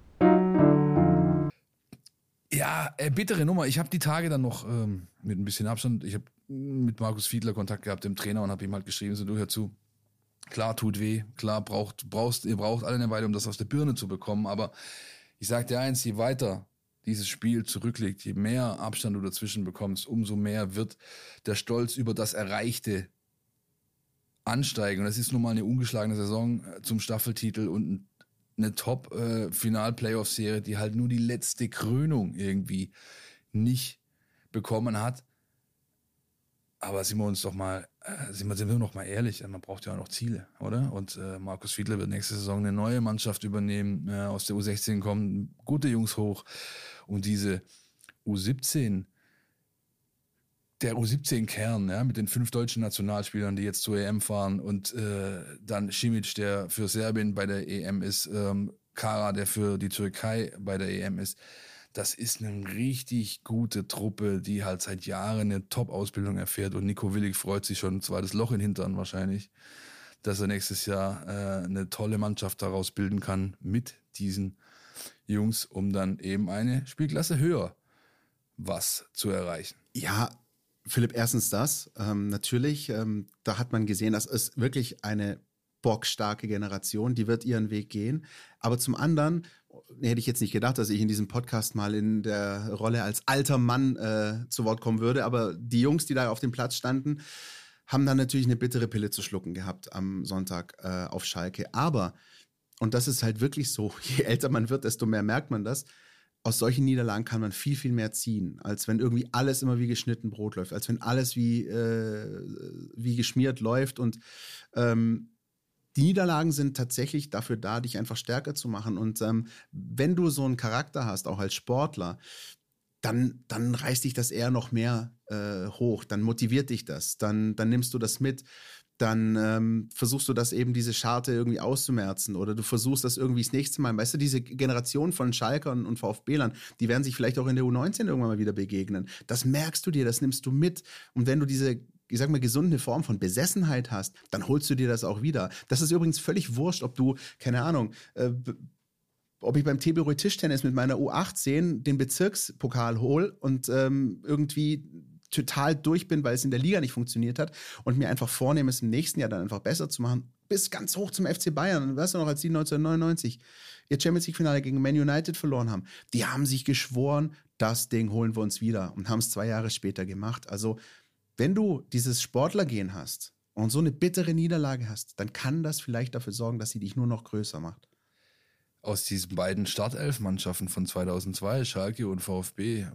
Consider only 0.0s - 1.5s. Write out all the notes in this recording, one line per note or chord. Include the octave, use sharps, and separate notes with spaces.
F#3 D#4 F4
D#4
D3 D4 E4
F2 D#4 F4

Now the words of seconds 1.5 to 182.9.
Ja, äh, bittere Nummer. Ich habe die Tage dann noch ähm, mit ein bisschen Abstand, ich habe mit Markus Fiedler Kontakt gehabt, dem Trainer, und habe ihm halt geschrieben, so du hör zu, klar tut weh, klar braucht, brauchst, ihr braucht alle eine Weile, um das aus der Birne zu bekommen, aber ich sag dir eins, je weiter dieses Spiel zurücklegt, je mehr Abstand du dazwischen bekommst, umso mehr wird der Stolz über das Erreichte ansteigen. Und das ist nun mal eine ungeschlagene Saison äh, zum Staffeltitel und eine Top-Final-Playoff-Serie, äh, die halt nur die letzte Krönung irgendwie nicht bekommen hat. Aber sind wir uns doch mal, äh, sind wir, sind wir noch mal ehrlich, man braucht ja auch noch Ziele, oder? Und äh, Markus Fiedler wird nächste Saison eine neue Mannschaft übernehmen, äh, aus der U16 kommen gute Jungs hoch. Und diese U17, der U17-Kern, ja, mit den fünf deutschen Nationalspielern, die jetzt zur EM fahren und äh, dann Simic, der für Serbien bei der EM ist, ähm, Kara, der für die Türkei bei der EM ist das ist eine richtig gute Truppe, die halt seit Jahren eine Top-Ausbildung erfährt. Und Nico Willig freut sich schon, zwar das Loch in Hintern wahrscheinlich, dass er nächstes Jahr äh, eine tolle Mannschaft daraus bilden kann mit diesen Jungs, um dann eben eine Spielklasse höher was zu erreichen. Ja, Philipp, erstens das. Ähm, natürlich, ähm, da hat man gesehen, dass es wirklich eine bockstarke Generation, die wird ihren Weg gehen. Aber zum anderen hätte ich jetzt nicht gedacht, dass ich in diesem Podcast mal in der Rolle als alter Mann äh, zu Wort kommen würde. Aber die Jungs, die da auf dem Platz standen, haben dann natürlich eine bittere Pille zu schlucken gehabt am Sonntag äh, auf Schalke. Aber, und das ist halt wirklich so, je älter man wird, desto mehr merkt man das. Aus solchen Niederlagen kann man viel, viel mehr ziehen, als wenn irgendwie alles immer wie geschnitten Brot läuft, als wenn alles wie, äh, wie geschmiert läuft. Und ähm, die Niederlagen sind tatsächlich dafür da, dich einfach stärker zu machen. Und ähm, wenn du so einen Charakter hast, auch als Sportler, dann, dann reißt dich das eher noch mehr äh, hoch, dann motiviert dich das, dann, dann nimmst du das mit, dann ähm, versuchst du das eben, diese Scharte irgendwie auszumerzen oder du versuchst das irgendwie das nächste Mal. Weißt du, diese Generation von Schalkern und VfB-Lern, die werden sich vielleicht auch in der U19 irgendwann mal wieder begegnen. Das merkst du dir, das nimmst du mit. Und wenn du diese ich sag mal, gesunde Form von Besessenheit hast, dann holst du dir das auch wieder. Das ist übrigens völlig wurscht, ob du, keine Ahnung, äh, ob ich beim Tebelrö Tischtennis mit meiner U18 den Bezirkspokal hol und ähm, irgendwie total durch bin, weil es in der Liga nicht funktioniert hat und mir einfach vornehme, es im nächsten Jahr dann einfach besser zu machen, bis ganz hoch zum FC Bayern. Weißt du noch, als die 1999 ihr Champions League Finale gegen Man United verloren haben, die haben sich geschworen, das Ding holen wir uns wieder und haben es zwei Jahre später gemacht. Also, wenn du dieses Sportlergehen hast und so eine bittere Niederlage hast, dann kann das vielleicht dafür sorgen, dass sie dich nur noch größer macht aus diesen beiden Startelf-Mannschaften von 2002, Schalke und VfB.